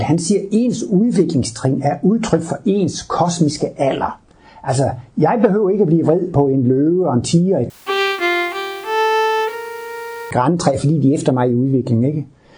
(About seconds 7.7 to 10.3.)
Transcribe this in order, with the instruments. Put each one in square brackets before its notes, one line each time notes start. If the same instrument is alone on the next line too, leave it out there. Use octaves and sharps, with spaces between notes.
[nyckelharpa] G4
F4
G4
A4
A#4